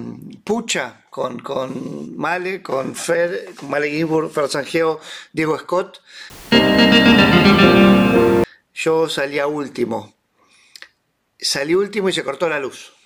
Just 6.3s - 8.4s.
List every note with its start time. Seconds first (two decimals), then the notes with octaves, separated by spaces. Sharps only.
6.52 C2 C3 G3 A#3 C4 D#4
6.78 A#3
6.92 A#3
7.05 F1 D#2 D3 G#3 A#3
7.18 G3
7.33 F3
7.45 G3
7.59 C2 A#2 F3 G3 C4
8.13 G2 F3 A#3